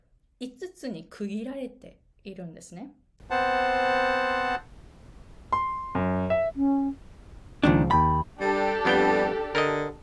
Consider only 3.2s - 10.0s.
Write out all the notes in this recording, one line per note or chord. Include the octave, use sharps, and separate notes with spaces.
B3 C4 C5 F#5 A5
C6
F#2
E5
C#4
C#2 A#2 D#3 F3 D4
D#2 G5 A5 B5
G3 D4 G4 A4
F2 G3 B3 G5
D3 A#4 D#5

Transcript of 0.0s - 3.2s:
5つに区切られているんですね。